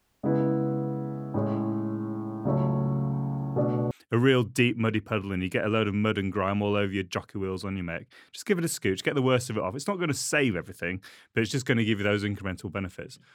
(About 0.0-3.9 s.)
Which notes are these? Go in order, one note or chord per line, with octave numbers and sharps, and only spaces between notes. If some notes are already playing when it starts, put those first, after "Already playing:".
C#3 G#3 B3 E4
A2 G#3 C#4 E4
C#2 C#3 F#3 A3 C#4
B2 A3 D4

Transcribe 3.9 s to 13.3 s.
a real deep muddy puddle and you get a load of mud and grime all over your jockey wheels on your mech, just give it a scooch, get the worst of it off. It's not going to save everything, but it's just going to give you those incremental benefits.